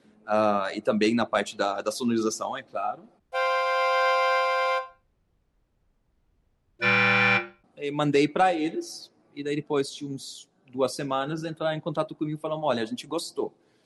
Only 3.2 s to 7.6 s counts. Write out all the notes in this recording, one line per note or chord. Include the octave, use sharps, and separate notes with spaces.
C5 F5 G5
A#2 G3 B4 G5 A6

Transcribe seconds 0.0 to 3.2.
Uh, e também na parte da, da sonorização, é claro.